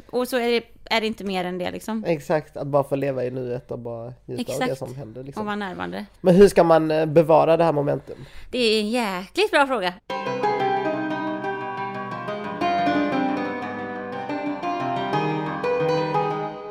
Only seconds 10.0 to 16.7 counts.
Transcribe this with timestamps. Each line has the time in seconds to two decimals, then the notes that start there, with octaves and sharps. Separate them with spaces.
10.10 G3 C5
10.26 C3 B4
10.43 G3 G#4
10.59 C3 G4
10.76 G3
10.85 D#4
10.93 C3
11.10 G3 D#4
11.27 B2
11.44 G3 G4
11.61 B2
11.77 G3
11.94 B2
12.11 F3
12.28 G#3
12.44 G2
12.61 G2 F4
12.78 F3
12.86 D4
12.95 G#3
13.12 G3 C4
13.28 G#2
13.37 B3
13.45 G3
13.62 G#2 B3
13.79 G3
13.95 G#2
14.12 C3 C4
14.29 G3 D4
14.46 F2 D4
14.63 F2 F4
14.80 C3
14.96 G3
15.13 D#3 G#4
15.30 G3
15.46 F2
15.63 F2 B4
15.80 D#3
15.88 B4
15.97 G3
16.14 D#3 G#4
16.30 G#3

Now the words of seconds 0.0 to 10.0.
Och så är det, är det inte mer än det liksom. Exakt, att bara få leva i nuet och bara njuta av det Exakt. som händer Och liksom. vara närvarande. Men hur ska man eh, bevara det här momentum? Det är en jäkligt bra fråga.